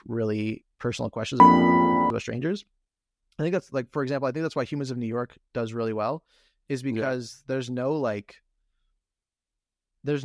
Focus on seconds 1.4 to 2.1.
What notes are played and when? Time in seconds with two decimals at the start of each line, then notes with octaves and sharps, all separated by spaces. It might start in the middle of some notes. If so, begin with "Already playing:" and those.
Already playing: F2 F3 A#3 D4 B5